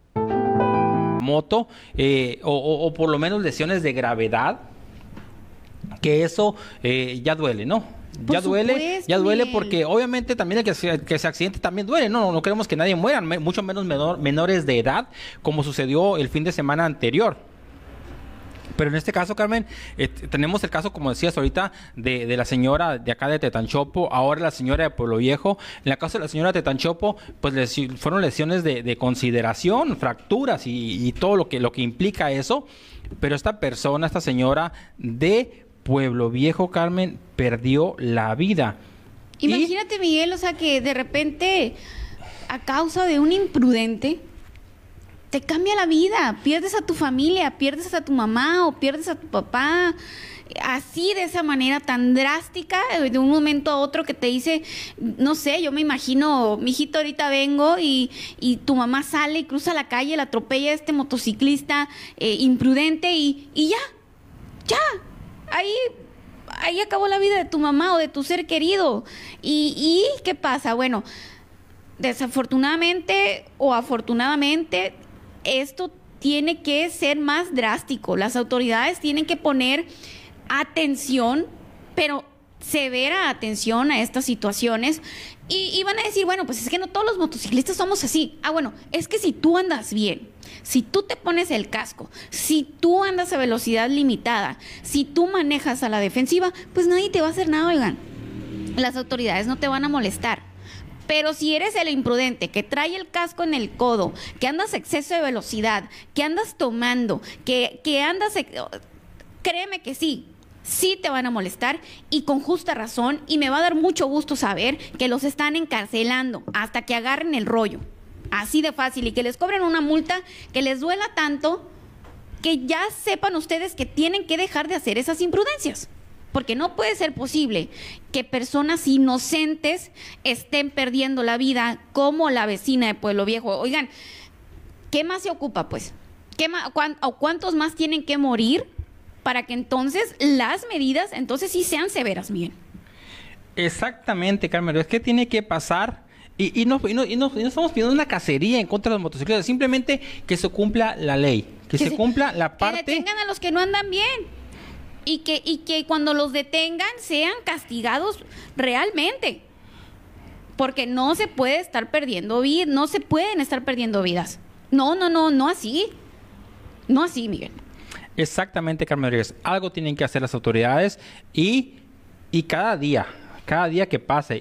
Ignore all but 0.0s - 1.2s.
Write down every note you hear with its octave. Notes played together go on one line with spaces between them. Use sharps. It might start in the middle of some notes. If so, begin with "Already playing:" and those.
A2 A4
G4
B3
G4
A2
B4
E3 G5
E3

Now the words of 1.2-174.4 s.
moto, eh, o, por lo menos lesiones de gravedad, que eso eh, ya duele, ¿no? Por ya duele, supuesto, ya duele porque obviamente también el que se, que se accidente también duele. No, no, no queremos que nadie muera, me- mucho menos menor- menores de edad, como sucedió el fin de semana anterior. Pero en este caso, Carmen, eh, tenemos el caso, como decías ahorita, de, de la señora de acá de Tetanchopo, ahora la señora de Pueblo Viejo. En el caso de la señora de Tetanchopo, pues fueron lesiones de, de consideración, fracturas y, y todo lo que, lo que implica eso. Pero esta persona, esta señora de Pueblo Viejo, Carmen, perdió la vida. Imagínate, Miguel, o sea, que de repente, a causa de un imprudente, te cambia la vida. Pierdes a tu familia, pierdes a tu mamá o pierdes a tu papá. Así, de esa manera tan drástica, de un momento a otro que te dice, no sé, yo me imagino, mijito, ahorita vengo y, y tu mamá sale y cruza la calle, la atropella a este motociclista eh, imprudente y, y ya, ya, ahí, ahí acabó la vida de tu mamá o de tu ser querido. ¿Y, y qué pasa? Bueno, desafortunadamente o afortunadamente, esto tiene que ser más drástico. Las autoridades tienen que poner atención, pero severa atención a estas situaciones. Y, y van a decir, bueno, pues es que no todos los motociclistas somos así. Ah, bueno, es que si tú andas bien, si tú te pones el casco, si tú andas a velocidad limitada, si tú manejas a la defensiva, pues nadie te va a hacer nada, oigan. Las autoridades no te van a molestar. Pero si eres el imprudente que trae el casco en el codo, que andas exceso de velocidad, que andas tomando, que, que andas... Créeme que sí, sí te van a molestar y con justa razón y me va a dar mucho gusto saber que los están encarcelando hasta que agarren el rollo. Así de fácil y que les cobren una multa que les duela tanto que ya sepan ustedes que tienen que dejar de hacer esas imprudencias. Porque no puede ser posible que personas inocentes estén perdiendo la vida como la vecina de Pueblo Viejo. Oigan, ¿qué más se ocupa pues? ¿Qué ma- cuán- o cuántos más tienen que morir para que entonces las medidas entonces sí sean severas, Miguel? Exactamente, Carmen. Es que tiene que pasar. Y, y no, y, no, y no- estamos pidiendo una cacería en contra de los motocicletas, simplemente que se cumpla la ley, que, se, cumpla la Que parte. detengan a los que no andan bien. Y que, y que cuando los detengan sean castigados realmente. Porque no se puede estar perdiendo vidas, no se pueden estar perdiendo vidas. No, no, no, no así. No así, Miguel. Exactamente, Carmen Rodríguez. Algo tienen que hacer las autoridades y, y cada día, cada día que pase